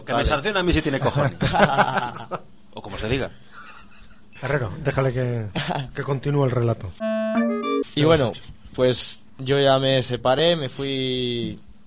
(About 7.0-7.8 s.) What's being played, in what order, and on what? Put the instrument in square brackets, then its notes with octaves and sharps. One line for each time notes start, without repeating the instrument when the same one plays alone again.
[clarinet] A3
[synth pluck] A#3 D5
[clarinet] G#4
[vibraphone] C#4 G#4 A#4 [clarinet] D6